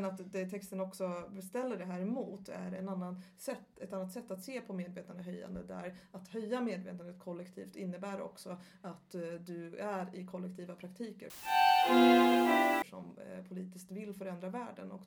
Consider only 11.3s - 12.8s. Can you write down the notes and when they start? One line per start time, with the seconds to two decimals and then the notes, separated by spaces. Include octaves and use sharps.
11.45 F#5 G5 A5
11.85 B3 F4 G#4 C5
12.45 D4 E4 G4